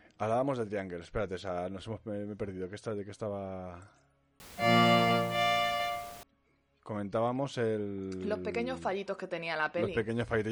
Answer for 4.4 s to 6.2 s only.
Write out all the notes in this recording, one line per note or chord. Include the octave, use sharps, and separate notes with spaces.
A#2 F3 A#3 D5 F5
D5 F5